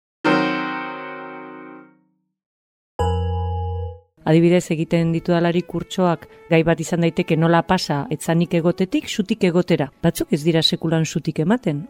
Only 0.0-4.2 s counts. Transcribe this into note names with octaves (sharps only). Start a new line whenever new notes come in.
D#3 F#3 C4
F2 A#4 B4 G#5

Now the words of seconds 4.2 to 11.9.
Adibidez egiten ditu dalari kurtsoak gai bat izan daiteke nola pasa etzanik egotetik, sutik egotera. Batzuk ez dira sekulan sutik ematen.